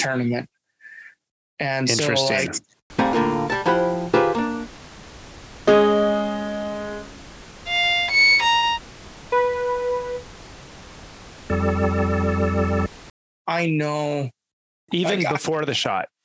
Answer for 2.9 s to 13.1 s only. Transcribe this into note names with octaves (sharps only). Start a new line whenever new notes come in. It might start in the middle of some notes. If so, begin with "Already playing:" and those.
G#2 G3 A3 C4 F5 G#5
A2 D3 A#3 F4
G3 A5
F3 E4 G4 C5 F#5 B5
D#3 F4 G4 G#4 B4 C5
A#3 D4
G#3 C#4 G#4 D#5
F5
C#7
A#5
B4
F2 G3 A4